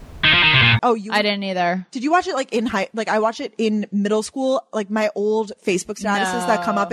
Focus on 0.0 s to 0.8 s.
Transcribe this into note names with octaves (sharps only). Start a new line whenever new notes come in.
D#3
F3
D#3
C3
A#2